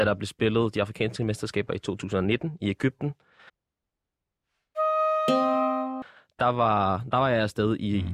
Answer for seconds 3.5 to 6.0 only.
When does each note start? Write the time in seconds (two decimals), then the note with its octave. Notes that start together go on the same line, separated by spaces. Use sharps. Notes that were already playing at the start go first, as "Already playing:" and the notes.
4.76 D#5
5.28 C4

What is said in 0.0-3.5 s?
da der blev spillet de afrikanske mesterskaber i 2019 i Ægypten,